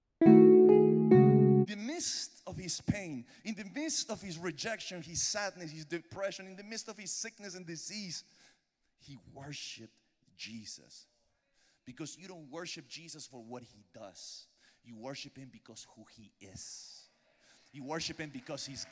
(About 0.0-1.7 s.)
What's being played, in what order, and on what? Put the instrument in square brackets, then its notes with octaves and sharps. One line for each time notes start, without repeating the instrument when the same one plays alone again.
[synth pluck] E4
D#3 A3 F#4
G#4
C#3 G#3 F#4